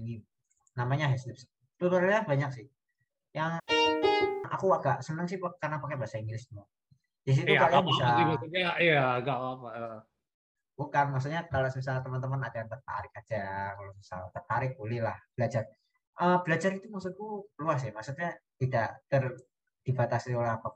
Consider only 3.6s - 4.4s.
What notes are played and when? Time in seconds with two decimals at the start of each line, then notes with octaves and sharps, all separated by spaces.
3.69 D#4 A#4
3.86 D#4
4.03 G4 G#4
4.21 G4